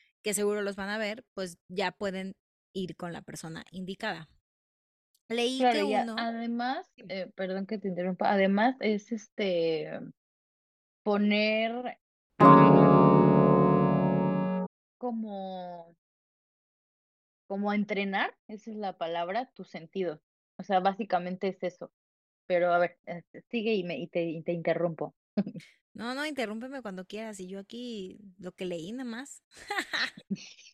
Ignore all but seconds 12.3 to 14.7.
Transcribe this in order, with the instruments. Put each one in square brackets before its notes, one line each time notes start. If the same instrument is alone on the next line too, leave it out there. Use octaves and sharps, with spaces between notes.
[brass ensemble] D2 [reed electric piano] D#3 C#4 [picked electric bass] F#3 [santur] G#3 A#3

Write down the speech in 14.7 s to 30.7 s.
como, como entrenar, esa es la palabra, tus sentidos. O sea, básicamente es eso. Pero a ver, este, sigue y me y te, y te interrumpo. no, no, interrúmpeme cuando quieras y yo aquí lo que leí nada más.